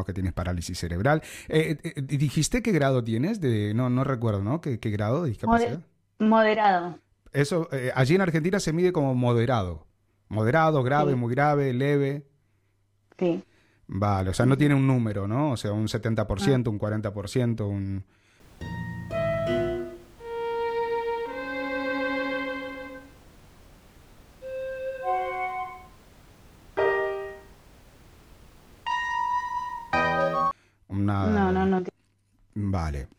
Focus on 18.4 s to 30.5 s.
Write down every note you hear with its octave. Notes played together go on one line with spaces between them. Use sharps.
F2 A#2 E3 A#5
A#1 G#2 D#3 D#5 E5
B3 F4
A#4
C#4 C5
C5
F#4 F#5 C6
G4 A#4 D#5
A#5 B5
E2 D#5 G5 B5
C#5
C#6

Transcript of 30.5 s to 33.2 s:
una... No, no, no. Vale.